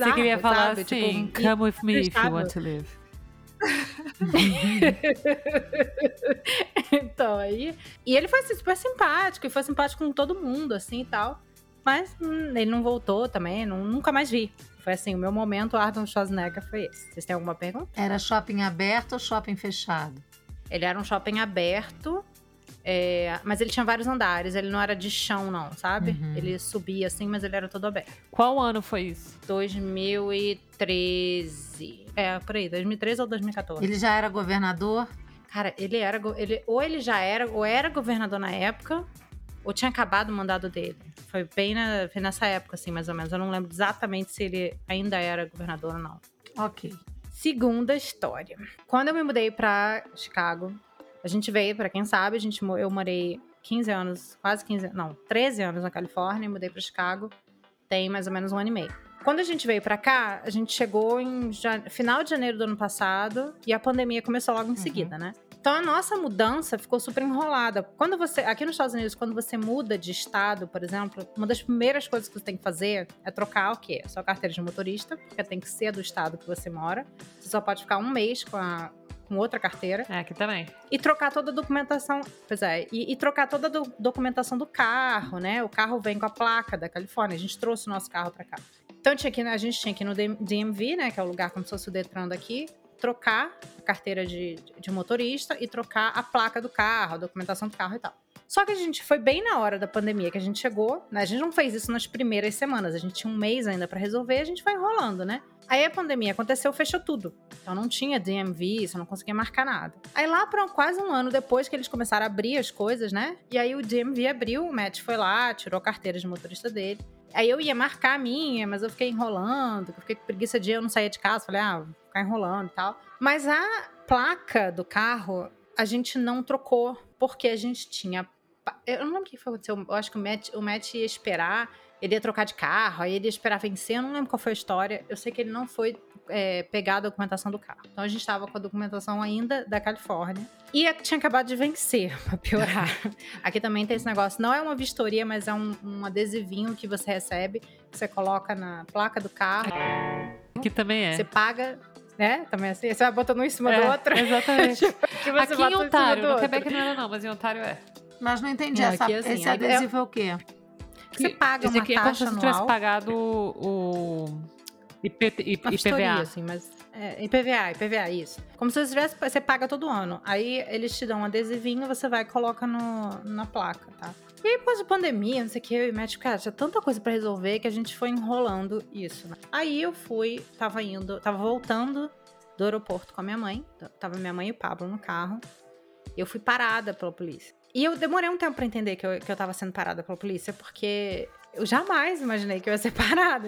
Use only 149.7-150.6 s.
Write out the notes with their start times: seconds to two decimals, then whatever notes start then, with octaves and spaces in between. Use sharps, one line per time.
149.71 F3
149.75 D3
149.80 F#3
149.85 A#2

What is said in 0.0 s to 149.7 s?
Pensei que ele ia falar sabe? assim, tipo, come with me if you want to live. então, aí. E ele foi assim, super simpático, e foi simpático com todo mundo, assim e tal. Mas hum, ele não voltou também, não, nunca mais vi. Foi assim, o meu momento Arnold Schwarzenegger foi esse. Vocês têm alguma pergunta? Era shopping aberto ou shopping fechado? Ele era um shopping aberto, é, mas ele tinha vários andares, ele não era de chão, não, sabe? Uhum. Ele subia assim, mas ele era todo aberto. Qual ano foi isso? 2013. É, por aí, 2013 ou 2014. Ele já era governador? Cara, ele era. Ele, ou ele já era, ou era governador na época, ou tinha acabado o mandado dele. Foi bem na, foi nessa época, assim, mais ou menos. Eu não lembro exatamente se ele ainda era governador ou não. Ok. Segunda história. Quando eu me mudei pra Chicago, a gente veio, para quem sabe, a gente, eu morei 15 anos, quase 15, não, 13 anos na Califórnia, mudei para Chicago, tem mais ou menos um ano e meio. Quando a gente veio para cá, a gente chegou em final de janeiro do ano passado e a pandemia começou logo em Uhum. seguida, né? Então a nossa mudança ficou super enrolada. Quando você, aqui nos Estados Unidos, quando você muda de estado, por exemplo, uma das primeiras coisas que você tem que fazer é trocar o quê? Sua carteira de motorista, porque tem que ser do estado que você mora. Você só pode ficar um mês com a com outra carteira. É, aqui também. E trocar toda a documentação. Pois é, e, e trocar toda a do, documentação do carro, né? O carro vem com a placa da Califórnia. A gente trouxe o nosso carro para cá. Então tinha que, a gente tinha que ir no DMV, né? Que é o lugar como se fosse o Detran daqui. Trocar a carteira de, de motorista e trocar a placa do carro, a documentação do carro e tal. Só que a gente foi bem na hora da pandemia que a gente chegou, né? A gente não fez isso nas primeiras semanas, a gente tinha um mês ainda para resolver, a gente foi enrolando, né? Aí a pandemia aconteceu, fechou tudo. Então não tinha DMV, você não conseguia marcar nada. Aí lá para quase um ano depois que eles começaram a abrir as coisas, né? E aí o DMV abriu, o Matt foi lá, tirou a carteira de motorista dele. Aí eu ia marcar a minha, mas eu fiquei enrolando, eu fiquei com preguiça de eu não sair de casa, falei, ah, vou ficar enrolando e tal. Mas a placa do carro a gente não trocou, porque a gente tinha eu não lembro o que foi aconteceu. Eu acho que o Matt, o Matt ia esperar, ele ia trocar de carro, aí ele ia esperar vencer. Eu não lembro qual foi a história. Eu sei que ele não foi é, pegar a documentação do carro. Então a gente estava com a documentação ainda da Califórnia. E tinha acabado de vencer, pra piorar. Aqui também tem esse negócio. Não é uma vistoria, mas é um, um adesivinho que você recebe, que você coloca na placa do carro.